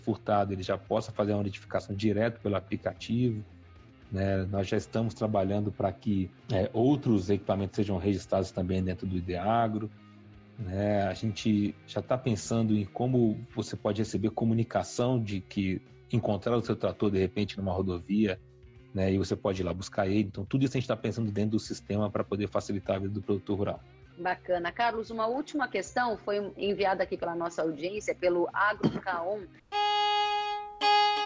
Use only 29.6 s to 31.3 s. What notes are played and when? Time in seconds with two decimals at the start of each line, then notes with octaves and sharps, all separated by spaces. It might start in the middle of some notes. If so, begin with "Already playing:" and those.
29.73 G#4
30.81 G#4